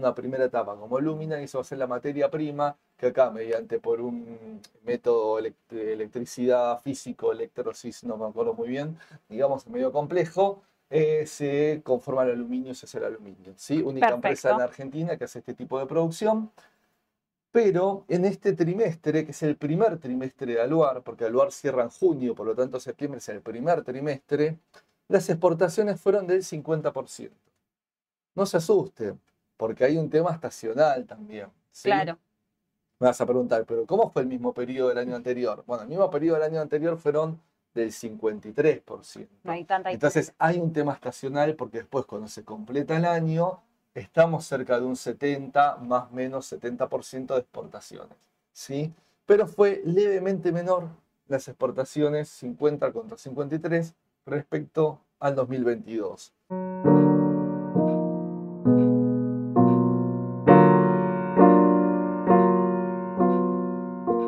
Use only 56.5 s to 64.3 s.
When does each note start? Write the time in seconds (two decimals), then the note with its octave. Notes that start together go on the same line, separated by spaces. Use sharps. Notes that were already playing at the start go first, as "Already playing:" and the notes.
Already playing: F#3
56.84 D3 F#3 A#3 D4
57.75 F3 A#3 D#4
58.65 B2 G#3 B3
59.56 B2 F#3 A#3 F4
60.46 D3 F#3 A#3 F4
61.37 F#3 A#3 D4 F4
62.27 F#3 A#3 F4
63.17 F#3 B3 F4
64.07 A#3 F4